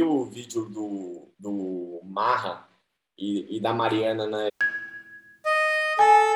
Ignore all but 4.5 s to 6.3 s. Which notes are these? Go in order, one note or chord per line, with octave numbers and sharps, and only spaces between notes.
G#6
D#5
A4 G#5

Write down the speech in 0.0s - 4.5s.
o vídeo do, do Marra e, e, da Mariana na